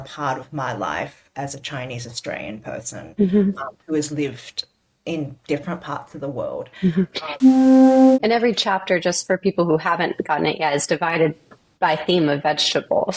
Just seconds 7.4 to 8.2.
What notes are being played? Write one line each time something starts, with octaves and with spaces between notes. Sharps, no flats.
C4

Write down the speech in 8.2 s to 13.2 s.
and every chapter, just for people who haven't gotten it yet, is divided by theme of vegetables.